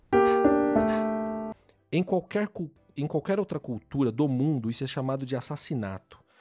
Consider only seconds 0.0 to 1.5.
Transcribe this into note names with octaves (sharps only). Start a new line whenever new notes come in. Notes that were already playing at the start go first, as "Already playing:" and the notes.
A#3 G4
D4
A3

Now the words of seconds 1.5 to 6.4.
Em qualquer, em qualquer outra cultura do mundo, isso é chamado de assassinato.